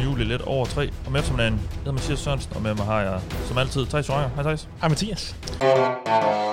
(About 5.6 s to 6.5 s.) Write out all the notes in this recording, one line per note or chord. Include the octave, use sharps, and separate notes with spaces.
C3
B2
A2
G#2